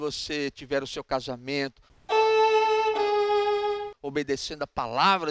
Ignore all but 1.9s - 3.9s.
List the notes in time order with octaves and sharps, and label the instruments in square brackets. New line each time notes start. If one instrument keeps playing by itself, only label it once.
[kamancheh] A4
G#4